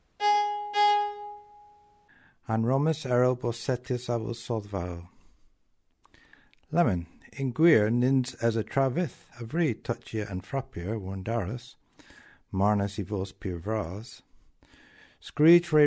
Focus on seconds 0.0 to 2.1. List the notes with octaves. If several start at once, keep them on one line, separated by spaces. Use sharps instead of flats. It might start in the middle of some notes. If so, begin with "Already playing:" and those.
G#4
G#4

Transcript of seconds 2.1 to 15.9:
an romus ero bosetis avus sodvao. Lemon, in gwir nins as a travith, a vri touchia and frappier i vos pur vras. Screech re